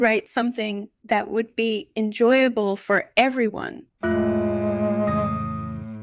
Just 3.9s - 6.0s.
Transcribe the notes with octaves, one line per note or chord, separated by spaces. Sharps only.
F2 A2 G#3 A3 F4 E5 F#6
F2 C#3 E3 D#6 A#6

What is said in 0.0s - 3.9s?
write something that would be enjoyable for everyone,